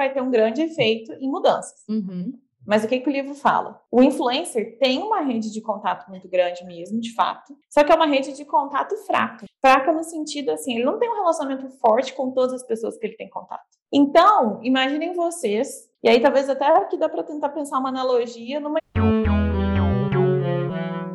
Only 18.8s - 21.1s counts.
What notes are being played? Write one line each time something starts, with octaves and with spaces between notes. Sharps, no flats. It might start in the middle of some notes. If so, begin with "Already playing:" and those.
F#2 A3
E2 G#3
G3
F#2
F2
B2
C#3
C#3 F#3
F3
E3 F#3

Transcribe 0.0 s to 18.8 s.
vai ter um grande efeito em mudanças. Uhum. Mas o que, que o livro fala? O influencer tem uma rede de contato muito grande mesmo, de fato, só que é uma rede de contato fraca. Fraca no sentido assim, ele não tem um relacionamento forte com todas as pessoas que ele tem contato. Então, imaginem vocês, e aí talvez até aqui dá para tentar pensar uma analogia numa